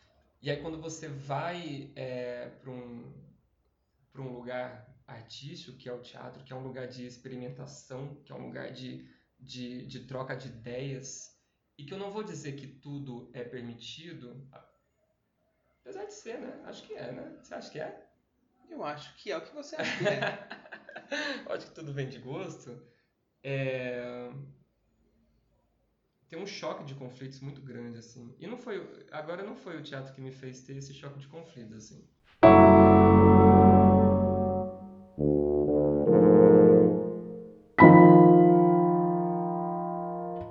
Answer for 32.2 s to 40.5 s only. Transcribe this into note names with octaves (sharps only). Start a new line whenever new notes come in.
F#1 F#3 G3 E4 A4 D6
D2
D2
B1 G#2 F3 A3 A#4
D#3 F3 B5 B6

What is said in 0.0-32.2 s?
E aí quando você vai é, para um, pra um lugar artístico, que é o teatro, que é um lugar de experimentação, que é um lugar de, de, de troca de ideias, e que eu não vou dizer que tudo é permitido, apesar de ser, né? Acho que é, né? Você acha que é? Eu acho que é o que você acha que é. acho que tudo vem de gosto. É... Tem um choque de conflitos muito grande, assim. E não foi... Agora não foi o teatro que me fez ter esse choque de conflitos, assim.